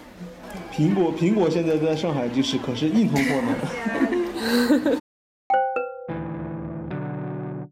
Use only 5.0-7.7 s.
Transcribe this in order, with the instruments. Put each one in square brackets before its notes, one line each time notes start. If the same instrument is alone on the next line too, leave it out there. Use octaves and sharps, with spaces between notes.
[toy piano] C5 G5
B4
[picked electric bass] D#1 D2 E3
B2 D3 F#3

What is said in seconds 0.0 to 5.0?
苹果苹果现在在上海就是可是硬通货呢。